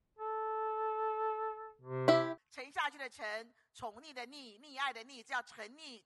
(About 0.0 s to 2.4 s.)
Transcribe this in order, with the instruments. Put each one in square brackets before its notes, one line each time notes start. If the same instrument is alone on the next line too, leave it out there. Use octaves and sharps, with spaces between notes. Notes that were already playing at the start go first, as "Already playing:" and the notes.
[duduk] A4
C3
[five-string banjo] E4 G4 E5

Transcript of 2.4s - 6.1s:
沉下去的沉，宠溺的溺，溺爱的溺，这叫沉溺。